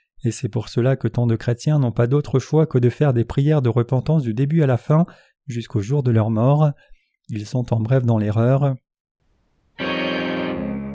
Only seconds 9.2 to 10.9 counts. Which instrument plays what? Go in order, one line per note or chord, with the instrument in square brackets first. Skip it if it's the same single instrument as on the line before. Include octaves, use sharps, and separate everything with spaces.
[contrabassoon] F2 [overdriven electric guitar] G3 D#4 [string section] A#4 C#5 G6
[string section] C#2